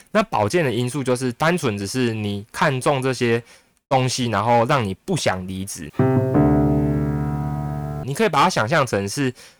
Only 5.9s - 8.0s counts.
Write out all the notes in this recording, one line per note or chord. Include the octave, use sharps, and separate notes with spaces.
C3
C3
D2 D3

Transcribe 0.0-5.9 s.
那保健的因素就是单纯只是你看中这些东西，然后让你不想离职。